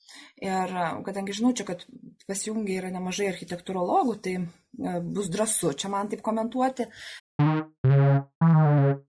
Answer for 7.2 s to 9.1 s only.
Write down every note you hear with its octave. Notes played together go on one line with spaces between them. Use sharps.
D3
D#3
C3
C#3
E3
D#3
D3
C#3